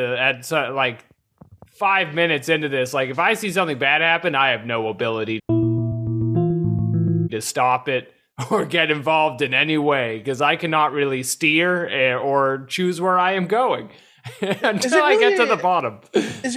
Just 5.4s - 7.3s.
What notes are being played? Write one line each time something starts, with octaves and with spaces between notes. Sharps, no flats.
A#2 E4
A#2
A#2
A#2
A#2
A#2
E3 F4
E3
A2
A2
E3
E3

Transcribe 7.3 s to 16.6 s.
to stop it or get involved in any way because I cannot really steer eh, or choose where I am going until I get to the bottom. Is